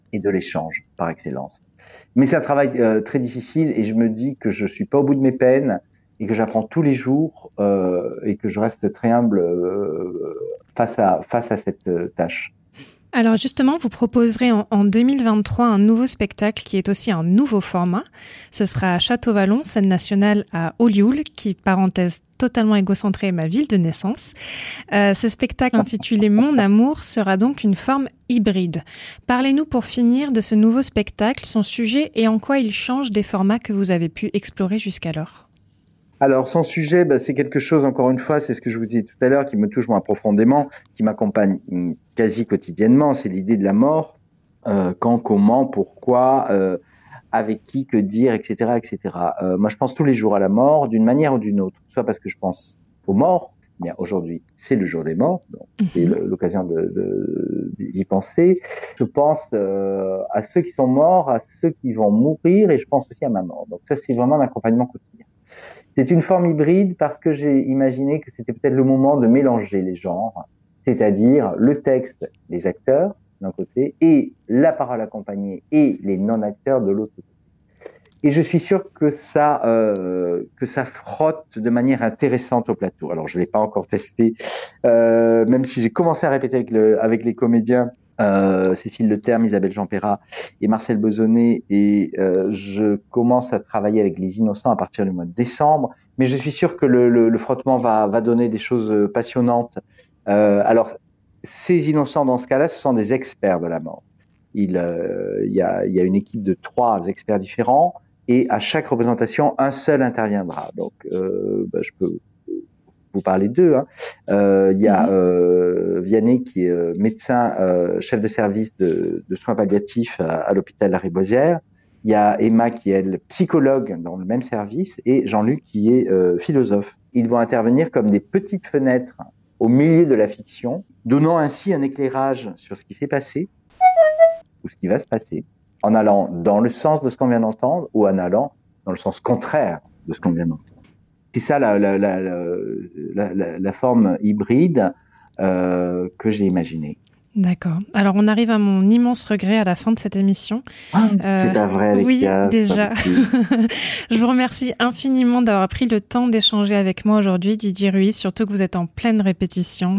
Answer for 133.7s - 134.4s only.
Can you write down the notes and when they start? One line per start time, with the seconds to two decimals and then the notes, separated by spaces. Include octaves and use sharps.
133.80 F#5
133.96 E5
134.02 D#5
134.18 E5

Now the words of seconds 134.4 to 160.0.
ou ce qui va se passer, en allant dans le sens de ce qu'on vient d'entendre ou en allant dans le sens contraire de ce qu'on vient d'entendre. C'est ça la, la, la, forme hybride euh, que j'ai imaginée. D'accord. Alors on arrive à mon immense regret à la fin de cette émission. Ah, c'est pas vrai, Oui, Alexia, déjà. pas possible. Je vous remercie infiniment d'avoir pris le temps d'échanger avec moi aujourd'hui, Didier Ruiz, surtout que vous êtes en pleine répétition.